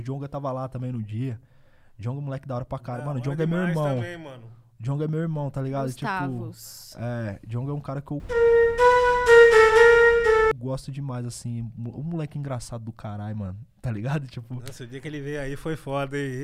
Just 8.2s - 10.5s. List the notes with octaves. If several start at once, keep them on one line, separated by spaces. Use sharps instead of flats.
B4
A#4
B4
A#4
A4
A#4
A4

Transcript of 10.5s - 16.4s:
gosto demais, assim. Um moleque engraçado do caralho, mano. Tá ligado? Tipo, Nossa, o dia que ele veio aí foi foda. hein?